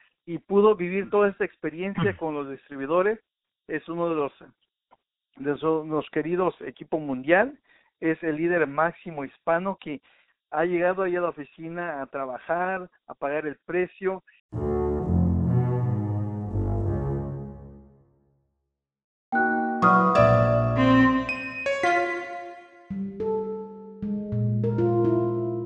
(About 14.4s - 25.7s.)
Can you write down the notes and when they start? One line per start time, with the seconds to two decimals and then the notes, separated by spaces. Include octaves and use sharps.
14.54 D2
15.03 F1
15.46 B2
15.86 G#2
16.49 G1
16.84 C#2
19.32 A#3 D#4 F#4 G5 F#6
19.82 F#3 E4 B4 D5 C#6 D#6 F6
20.15 A#1 D5 E5 D6 G#6
20.77 C4
21.29 D#7
21.66 C#5
21.83 F4 B6
22.91 G3
23.20 A4
24.03 G#3
24.32 A#2
24.64 A#4
24.78 F4
25.05 E4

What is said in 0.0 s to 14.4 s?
y pudo vivir toda esta experiencia con los distribuidores. Es uno de los, de los queridos equipo mundial, es el líder máximo hispano que ha llegado ahí a la oficina a trabajar, a pagar el precio,